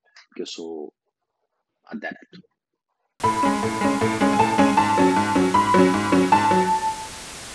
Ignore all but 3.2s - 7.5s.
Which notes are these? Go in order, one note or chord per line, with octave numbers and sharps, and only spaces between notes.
A2 B5
G#3 C#4
A2
G#3 C#4
A2
G#3 C#4
G#5
A2 A5
G#3 C#4 G#5
G#2 A5
F#3 C#4
G#2
F#3 C#4
G#2 B5
F#3 C#4
G#2
F#3 C#4
G#2 A5
F#3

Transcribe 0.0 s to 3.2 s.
Que eu sou adepto.